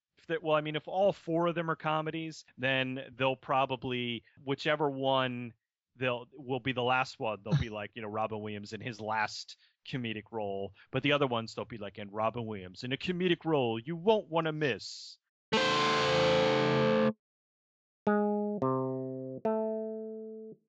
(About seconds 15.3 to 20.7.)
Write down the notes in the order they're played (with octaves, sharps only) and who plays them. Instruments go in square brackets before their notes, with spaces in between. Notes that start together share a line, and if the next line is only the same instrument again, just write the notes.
[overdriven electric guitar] A3 C5
[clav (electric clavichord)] G#3
C3
A3